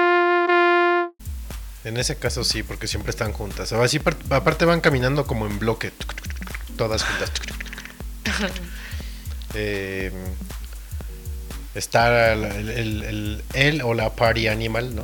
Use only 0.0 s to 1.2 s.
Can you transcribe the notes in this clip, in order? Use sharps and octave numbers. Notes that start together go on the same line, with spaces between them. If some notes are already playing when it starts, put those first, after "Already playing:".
Already playing: F4
F4